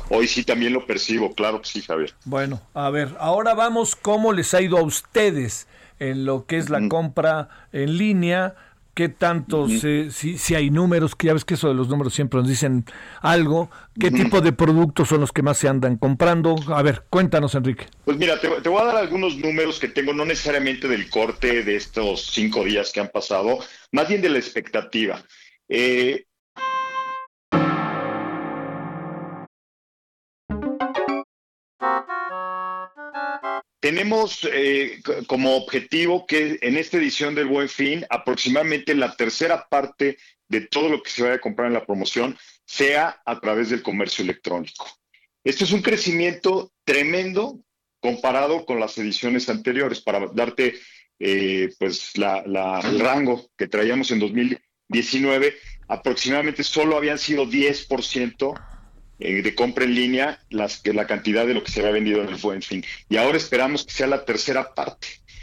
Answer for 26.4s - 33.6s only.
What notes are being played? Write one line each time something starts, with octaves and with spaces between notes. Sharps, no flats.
C5 C6
A1 D#3 F3 C#4 E6
D2 G#3
C4 D4
C4 C#4 C5 F#5
F#4 G#4 C#5 D5 G#5 A#5
C#4 G4 E5 C#6 D7
A#3 C4 F#4 G4
F4 F#4
F#3 C#5
D4
C#4 D4 G#5 A5
C#4 G4 E5 C6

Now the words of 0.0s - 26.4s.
Hoy sí también lo percibo, claro que sí, Javier. Bueno, a ver, ahora vamos cómo les ha ido a ustedes en lo que es la compra en línea. ¿Qué tanto, se- si, si hay números, que ya ves que eso de los números siempre nos dicen algo? ¿Qué tipo de productos son los que más se andan comprando? A ver, cuéntanos, Enrique. Pues mira, te, te voy a dar algunos números que tengo, no necesariamente del corte de estos cinco días que han pasado, más bien de la expectativa. Eh,